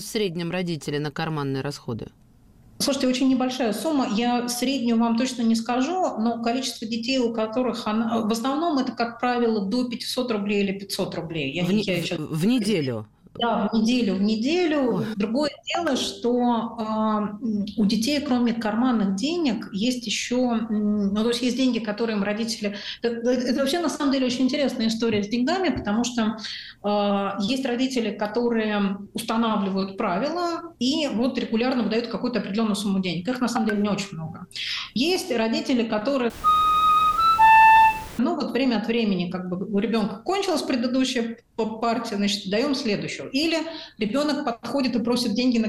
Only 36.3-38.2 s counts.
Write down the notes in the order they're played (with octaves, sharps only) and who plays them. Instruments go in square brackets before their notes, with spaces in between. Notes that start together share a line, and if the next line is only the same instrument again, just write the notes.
[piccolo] D#6
E6
A5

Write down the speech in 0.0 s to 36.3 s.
в среднем родители на карманные расходы? Слушайте, очень небольшая сумма. Я среднюю вам точно не скажу, но количество детей, у которых она... В основном это, как правило, до 500 рублей или 500 рублей. Я, в, я сейчас... в неделю? Да, в неделю, в неделю. Другое дело, что э, у детей, кроме карманных денег, есть еще, ну, то есть есть деньги, которые им родители... Это, это вообще, на самом деле, очень интересная история с деньгами, потому что э, есть родители, которые устанавливают правила и вот регулярно выдают какую-то определенную сумму денег. Их, на самом деле, не очень много. Есть родители, которые,